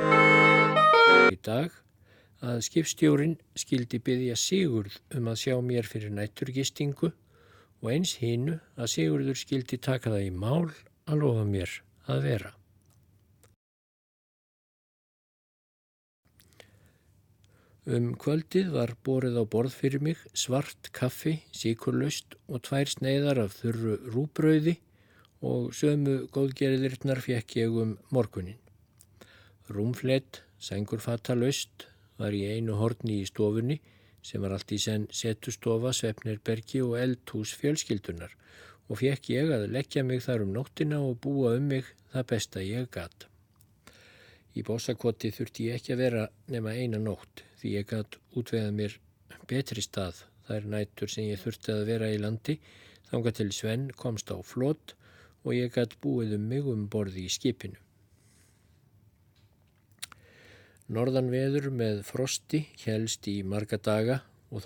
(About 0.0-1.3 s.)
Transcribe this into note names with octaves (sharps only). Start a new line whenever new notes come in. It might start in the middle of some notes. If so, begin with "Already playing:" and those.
Already playing: D#3 G#3 C4
A4
D#5
A#4
C#3 F#3 B3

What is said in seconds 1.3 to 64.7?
í dag að skipstjórin skildi byggja Sigurð um að sjá mér fyrir nætturgistingu og eins hinnu að Sigurður skildi taka það í mál að lofa mér að vera. Um kvöldið var borið á borð fyrir mig svart kaffi, síkurlaust og tvær sneiðar af þurru rúbröði og sömu góðgerðirnar fekk ég um morgunin. Rúmflett, sengurfata laust, var í einu horni í stofunni sem var allt í senn setustofa, svefnirbergi og eldhús fjölskyldunar og fekk ég að leggja mig þar um nóttina og búa um mig það besta ég gatt. Í bósakoti þurfti ég ekki að vera nema eina nótt því ég gatt útveðað mér betri stað þær nættur sem ég þurfti að vera í landi þánga til Svenn komst á flott og ég gatt búið um mig um borði í skipinu. Norðan veður með frosti helst í marga daga og